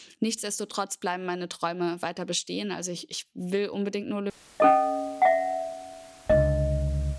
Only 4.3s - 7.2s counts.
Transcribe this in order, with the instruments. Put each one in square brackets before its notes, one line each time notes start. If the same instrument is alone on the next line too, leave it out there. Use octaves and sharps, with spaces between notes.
[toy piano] C#4 A4 D#5
E5 F#5
[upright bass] C#2 D3 [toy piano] D#5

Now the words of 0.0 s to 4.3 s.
nichtsdestotrotz bleiben meine Träume weiter bestehen. Also ich, ich will unbedingt eine